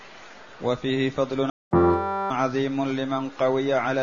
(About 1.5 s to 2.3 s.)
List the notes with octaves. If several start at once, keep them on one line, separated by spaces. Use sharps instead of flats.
F2 G3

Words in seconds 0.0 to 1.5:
وفيه فضل